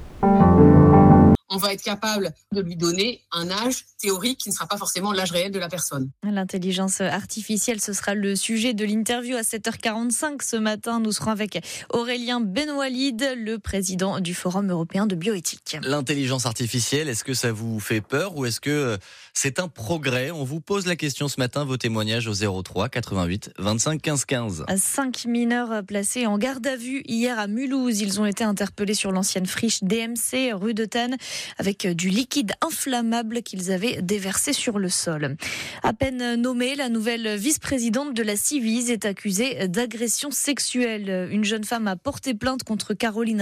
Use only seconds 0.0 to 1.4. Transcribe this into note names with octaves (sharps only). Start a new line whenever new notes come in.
G3 A3
F2
A3
D3 B3
G1
G3 A3
F2
B3